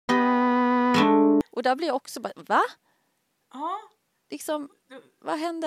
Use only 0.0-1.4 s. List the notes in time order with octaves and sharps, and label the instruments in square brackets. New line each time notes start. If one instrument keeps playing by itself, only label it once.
[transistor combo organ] B3 [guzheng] G4 D#5
[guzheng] G#3 A3 D4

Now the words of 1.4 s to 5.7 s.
Och där blir jag också bara, va? ja. Liksom, vad hände